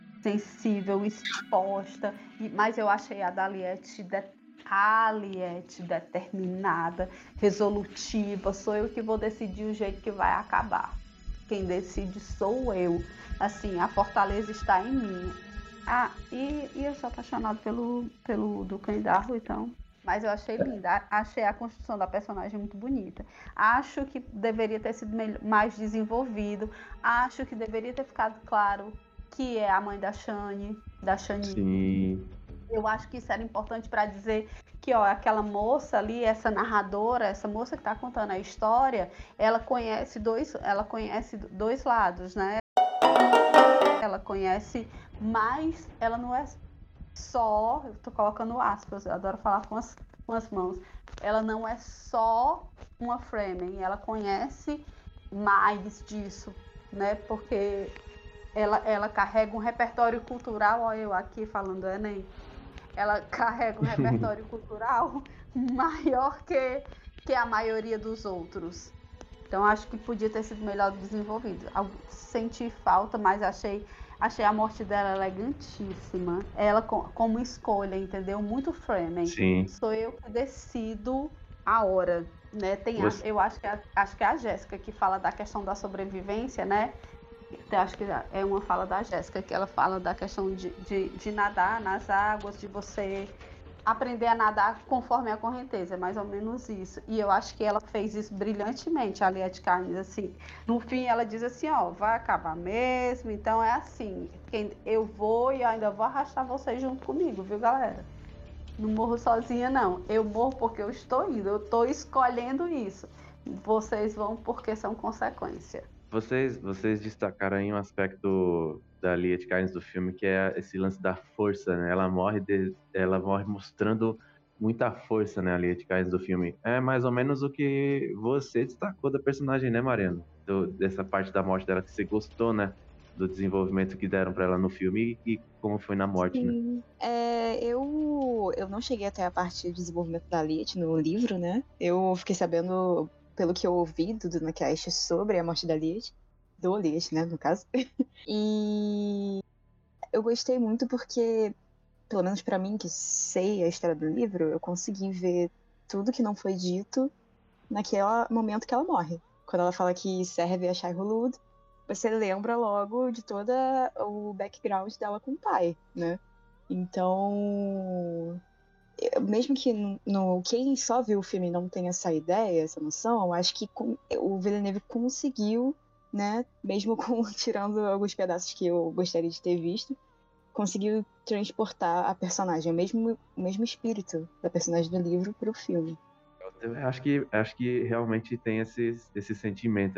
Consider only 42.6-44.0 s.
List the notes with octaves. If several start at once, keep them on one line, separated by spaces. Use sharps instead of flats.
F#5
E3 C4 B5
B3 F#4
D#4 A#4
C4 D4 D#4
G3 D4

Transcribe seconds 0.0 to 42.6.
sensível, exposta, mas eu achei a da Aliette, de, Aliette determinada, resolutiva, sou eu que vou decidir o jeito que vai acabar. Quem decide sou eu. Assim, a fortaleza está em mim. Ah, e, e eu sou apaixonado pelo, pelo Ducan Idaho, então. Mas eu achei linda. Achei a construção da personagem muito bonita. Acho que deveria ter sido mais desenvolvido. Acho que deveria ter ficado claro que é a mãe da Shane, da Shani. Sim. Eu acho que isso era importante para dizer que ó, aquela moça ali, essa narradora, essa moça que está contando a história, ela conhece dois, ela conhece dois lados, né?